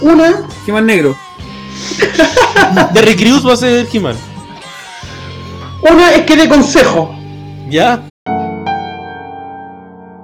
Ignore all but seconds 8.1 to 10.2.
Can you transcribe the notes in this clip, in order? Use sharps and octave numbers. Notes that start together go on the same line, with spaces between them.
F#2 E3 A3 F#5
G5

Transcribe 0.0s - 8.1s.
Una, ¿Qué más negro? De Recrews va a ser He-Man. una es que de consejo, ¿Ya?